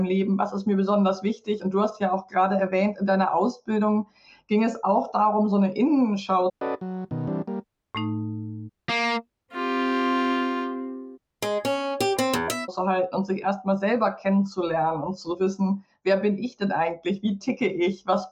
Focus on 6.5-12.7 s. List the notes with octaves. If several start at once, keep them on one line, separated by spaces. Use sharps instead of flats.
C#4 F#4 A4 B4 D5 D#5
F#3
B2 D#3
E3 G3 C4 D4
G3 A#3
A2 A3 D#4
A#3
C4 F4 G4
G#3
C#4
G4
C4
E2
E5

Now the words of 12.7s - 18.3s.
zu halten und sich erstmal selber kennenzulernen und zu wissen, wer bin ich denn eigentlich? Wie ticke ich? Was